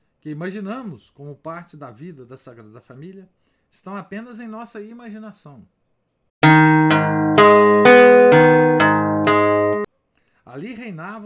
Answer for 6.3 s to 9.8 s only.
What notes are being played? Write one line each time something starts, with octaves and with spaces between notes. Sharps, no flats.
D#3
G#2
G#3
B3
D#3
G#2
G#3